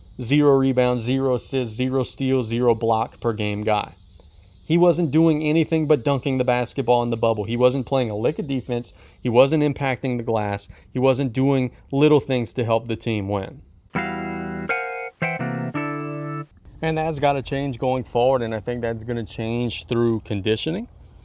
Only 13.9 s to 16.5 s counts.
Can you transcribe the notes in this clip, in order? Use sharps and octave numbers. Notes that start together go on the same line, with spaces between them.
E2 G3 E4 F#4 F5
A#4 C5 F5 F#5 G#5
E3 C5 E5 F#5 G5
C3 E3 A3 A#3 F#4
D3 D4 E4 A4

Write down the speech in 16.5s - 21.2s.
And that's got to change going forward. And I think that's going to change through conditioning.